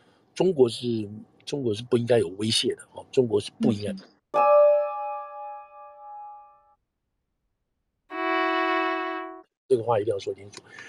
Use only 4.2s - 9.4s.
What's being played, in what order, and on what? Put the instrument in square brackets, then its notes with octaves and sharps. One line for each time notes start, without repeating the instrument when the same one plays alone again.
[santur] D5 G#5 E6
[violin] E4 F#4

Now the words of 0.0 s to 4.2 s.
中国是中国是不应该有威胁的哦，中国是不应该，